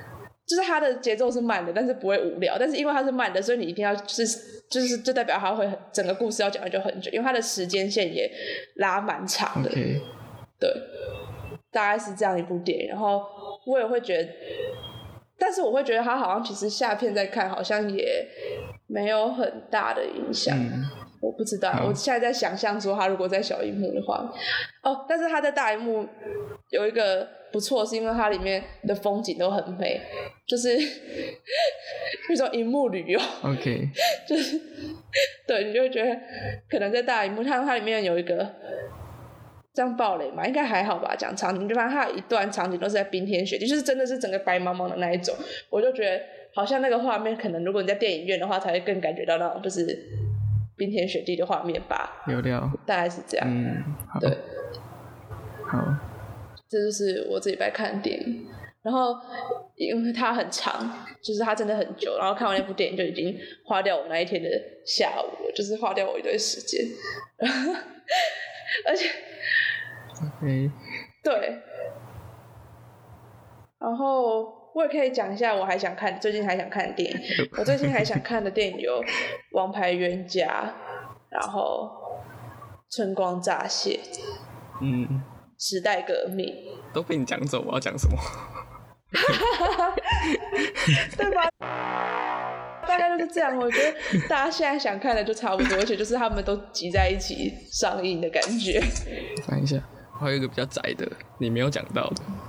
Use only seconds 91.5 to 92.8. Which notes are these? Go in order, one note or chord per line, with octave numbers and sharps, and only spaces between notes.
B1